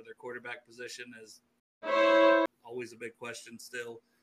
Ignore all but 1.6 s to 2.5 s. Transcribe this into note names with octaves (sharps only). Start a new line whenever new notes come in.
E4 C5 C#5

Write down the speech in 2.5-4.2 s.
always a big question still.